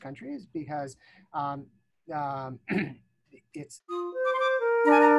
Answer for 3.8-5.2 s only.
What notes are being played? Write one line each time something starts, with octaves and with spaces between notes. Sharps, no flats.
F4 D#6
C5
D6
C6
C5 D6
A#4
D4 A#5
G#5
A#5